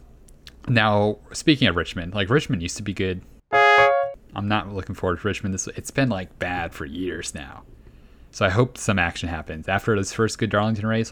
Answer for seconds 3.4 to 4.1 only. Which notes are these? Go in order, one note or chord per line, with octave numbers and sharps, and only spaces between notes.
G#4 C#5 F5
C#5 F5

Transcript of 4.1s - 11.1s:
I'm not looking forward to Richmond. This it's been like bad for years now. So I hope some action happens after this first good Darlington race.